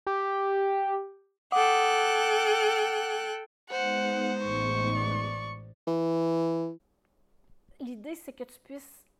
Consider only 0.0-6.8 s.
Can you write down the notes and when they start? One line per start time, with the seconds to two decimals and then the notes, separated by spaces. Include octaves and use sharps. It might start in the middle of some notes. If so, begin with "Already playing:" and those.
0.07 G4
1.52 A4 F#5 G5 D6 D#6 F#6
3.71 G#3 B3 D#4 C5 F#5
4.45 A1 A2 C#6
4.96 D5
5.87 E3